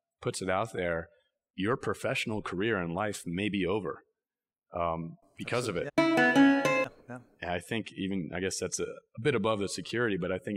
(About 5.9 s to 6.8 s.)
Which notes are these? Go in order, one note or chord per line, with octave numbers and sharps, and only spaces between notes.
E4
B3
C#4
C5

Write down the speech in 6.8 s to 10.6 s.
of it. Yeah, yeah. I think even I guess that's a, a, bit above the security, but I think